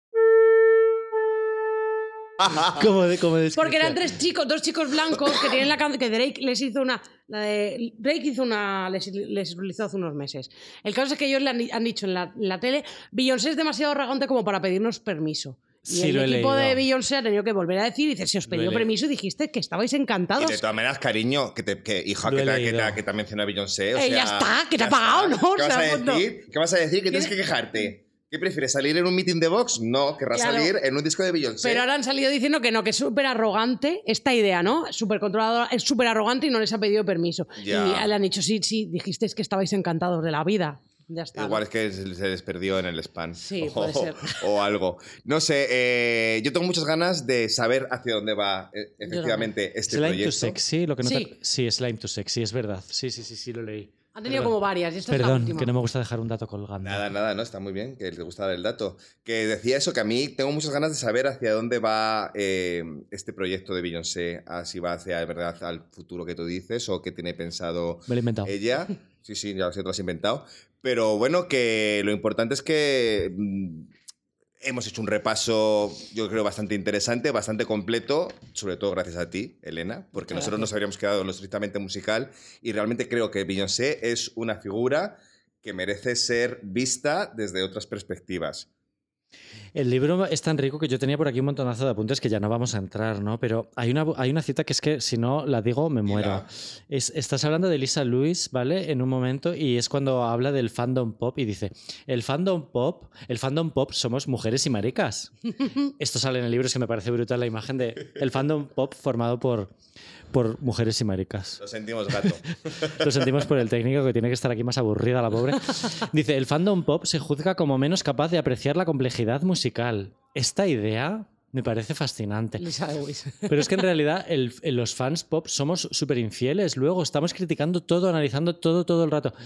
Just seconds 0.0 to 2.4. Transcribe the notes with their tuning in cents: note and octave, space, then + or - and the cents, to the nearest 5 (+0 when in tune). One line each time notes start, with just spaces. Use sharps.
A4 +30
A4 -5